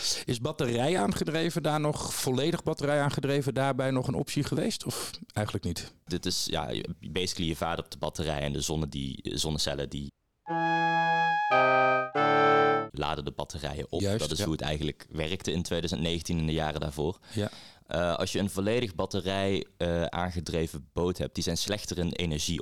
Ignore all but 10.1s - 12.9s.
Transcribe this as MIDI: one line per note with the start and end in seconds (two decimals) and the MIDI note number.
10.49 11.30 52
10.49 11.68 80
11.51 12.02 48
11.51 12.02 75
11.51 12.02 79
12.15 12.83 45
12.15 12.83 50
12.15 12.83 69
12.15 12.81 79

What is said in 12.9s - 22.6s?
laden de batterijen op. Juist, dat is ja. hoe het eigenlijk werkte in 2019 en de jaren daarvoor. Ja. Uh, als je een volledig batterij uh, aangedreven boot hebt, die zijn slechter in energie